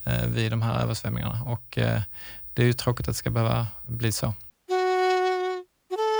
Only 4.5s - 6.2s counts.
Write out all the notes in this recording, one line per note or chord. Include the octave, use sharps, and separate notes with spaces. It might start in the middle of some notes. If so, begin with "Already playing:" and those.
F#4
F#4
A4